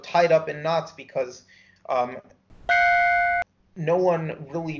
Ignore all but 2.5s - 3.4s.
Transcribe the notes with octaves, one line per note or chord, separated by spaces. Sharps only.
F5 F#6 G6 C7 C#7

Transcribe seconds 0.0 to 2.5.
tied up in knots because um,